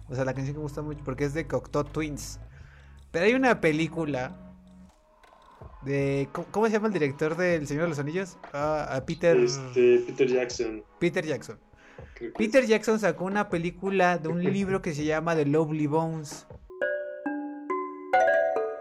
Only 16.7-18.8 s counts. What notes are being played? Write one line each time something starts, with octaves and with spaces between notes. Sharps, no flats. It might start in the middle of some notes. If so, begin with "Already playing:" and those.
Already playing: F#4
C5 D5
D4
F#4
C5 F#5
E5
D5
E5
A4